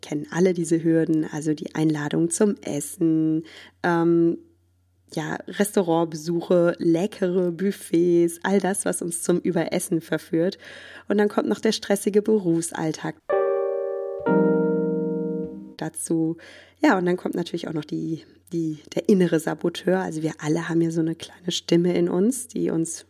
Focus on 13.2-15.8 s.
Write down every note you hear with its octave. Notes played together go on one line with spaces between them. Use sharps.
G4 A#4 C#5 D5
F3 G3 C4 D#4 A#4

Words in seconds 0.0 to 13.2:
kennen alle diese Hürden. Also die Einladung zum Essen, ähm, ja, Restaurantbesuche, leckere Buffets, all das, was uns zum Überessen verführt. Und dann kommt noch der stressige Berufsalltag